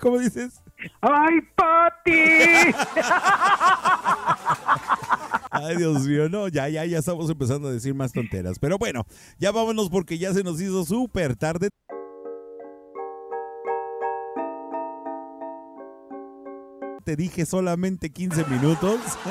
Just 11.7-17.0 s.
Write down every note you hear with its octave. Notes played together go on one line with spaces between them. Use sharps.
D4 G4 A#4 C#5 F5
D4 G4 A#4 C#5 F5
D4 G4 A#4 C#5 F5
G4 A#4 D5 G5 A#5
G4 A#4 D5 G5 A#5
G4 A#4 D5 G5 A#5
G4 A#4 D5 G5 A#5
C#4 E4 A4 E5 A#5
C#4 E4 A4 E5 A#5
C#4 E4 A4 E5 A#5
C#4 E4 A4 E5 A#5
C#4 G4 C#5
C#4 G4 C#5
C#4 G4 C#5
C#4 G4 C#5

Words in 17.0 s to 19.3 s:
Te dije solamente 15 minutos.